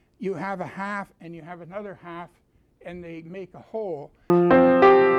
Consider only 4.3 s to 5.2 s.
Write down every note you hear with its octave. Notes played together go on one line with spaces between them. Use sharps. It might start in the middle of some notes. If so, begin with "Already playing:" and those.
Already playing: F3
C4
G4